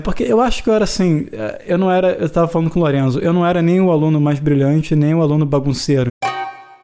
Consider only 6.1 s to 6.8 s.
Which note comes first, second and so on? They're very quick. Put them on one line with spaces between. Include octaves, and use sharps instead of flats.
G5 F#4 D#4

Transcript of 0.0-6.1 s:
Porque eu acho que eu era assim. eh, Eu não era. Eu tava falando com o Lorenzo. Eu não era nem o aluno mais brilhante, nem o aluno bagunceiro.